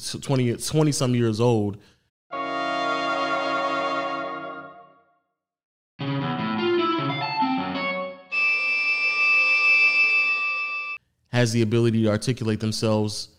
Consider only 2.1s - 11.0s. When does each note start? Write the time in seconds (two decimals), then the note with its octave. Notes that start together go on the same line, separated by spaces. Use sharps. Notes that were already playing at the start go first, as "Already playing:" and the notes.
2.32 F#2 D#3 E4 C#5 D#5 F5
6.01 C#3
6.21 E2
6.39 A2
6.59 F4
6.79 E4
6.98 C#3
7.10 F5
7.22 A5
7.42 C4
7.58 F#2
7.75 C#5
8.33 D6 E7